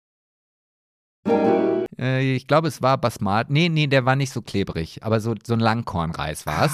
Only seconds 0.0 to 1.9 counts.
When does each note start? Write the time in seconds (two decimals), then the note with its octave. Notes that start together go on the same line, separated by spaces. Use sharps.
1.25 G3 G#3 D#4 A#4 G5
1.45 E4 F#4 G4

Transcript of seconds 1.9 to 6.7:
Äh, ich glaube, es war Basmat. Nee, nee, der war nicht so klebrig, aber so, so ein Langkornreis war es.